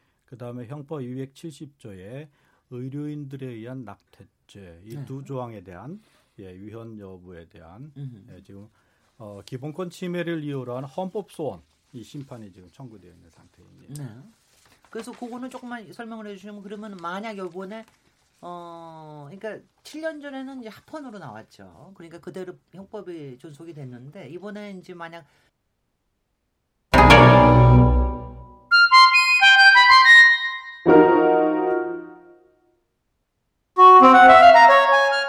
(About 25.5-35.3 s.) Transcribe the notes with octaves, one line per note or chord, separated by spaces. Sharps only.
B1 C3 G3 G#4
A#3 C#5 D5
F6
C6
D#7
G5
G6
B5
C6
A#6
F3 D#4 F#4 A#4
F#4
C4
F#5
E5
F5
A#5
C#5
G#5
F6